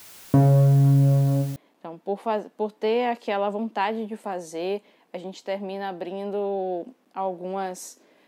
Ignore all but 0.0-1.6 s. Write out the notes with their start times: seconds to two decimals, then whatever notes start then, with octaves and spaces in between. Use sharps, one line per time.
0.34 C#3